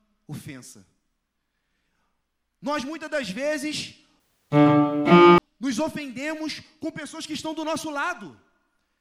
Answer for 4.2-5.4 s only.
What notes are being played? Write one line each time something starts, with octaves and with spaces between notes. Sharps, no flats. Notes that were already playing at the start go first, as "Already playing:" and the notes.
D3
F3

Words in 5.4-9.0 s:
nos ofendemos com pessoas que estão do nosso lado,